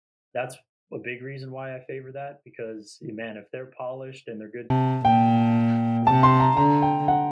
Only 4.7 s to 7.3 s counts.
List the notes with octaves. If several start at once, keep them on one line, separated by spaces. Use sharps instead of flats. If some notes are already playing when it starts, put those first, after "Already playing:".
Already playing: C3 A5
A#2 G5
C3 A5
C6
A#5
D3 A#5
G5
F#5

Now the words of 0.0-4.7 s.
that's a big reason why I favor that because man, if they're polished and they're good